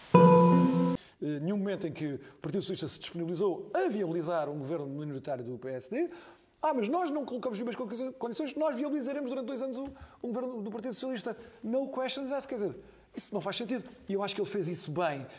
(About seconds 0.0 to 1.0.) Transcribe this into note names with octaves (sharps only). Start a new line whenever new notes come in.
F3 B4
C4